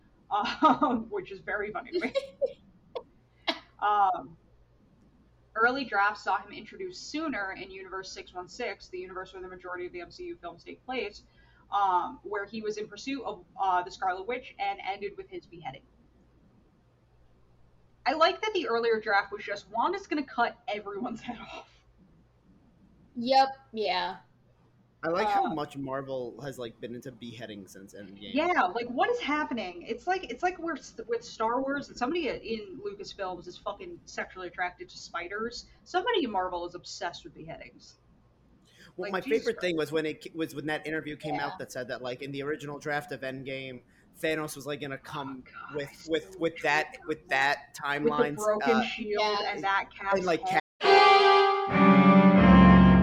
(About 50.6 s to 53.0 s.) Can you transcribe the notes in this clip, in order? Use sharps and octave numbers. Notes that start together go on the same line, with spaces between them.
G4 G#4 B4 F5 G5
C#3 F#3 G3 D4
C#2 F#2 A2 F#3 A#3 C4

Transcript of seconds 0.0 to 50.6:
um, which is very funny to me. um, early drafts saw him introduced sooner in Universe 616, the universe where the majority of the MCU films take place, um, where he was in pursuit of uh, the Scarlet Witch and ended with his beheading. I like that the earlier draft was just Wanda's gonna cut everyone's head off. Yep. Yeah. i like how Uh, much marvel has like been into beheading since endgame Yeah, like what is happening? It's like it's like we're s- with Star Wars and somebody in Lucasfilms is fucking sexually attracted to spiders. Somebody in Marvel is obsessed with beheadings. Well, Like, my Jesus favorite thing was when it was when that interview came Yeah. out that said that like in the original draft of Endgame, Thanos was like gonna come Oh, with with with that with that timeline broken uh, shield yeah. and that Cap's and like head.